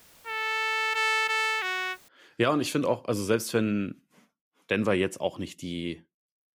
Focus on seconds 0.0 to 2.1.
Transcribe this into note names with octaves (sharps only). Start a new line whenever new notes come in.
A4
A4
A4
F#4